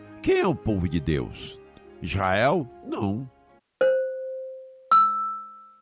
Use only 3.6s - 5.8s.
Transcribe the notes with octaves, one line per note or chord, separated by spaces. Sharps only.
C5
E6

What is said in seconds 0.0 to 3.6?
Quem é o povo de Deus? Israel? Não.